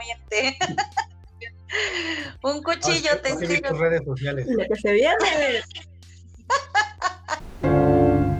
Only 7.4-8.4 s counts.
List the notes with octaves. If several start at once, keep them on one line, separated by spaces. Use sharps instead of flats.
G1 C#2 G2 D3 C#4 F4 C5 F5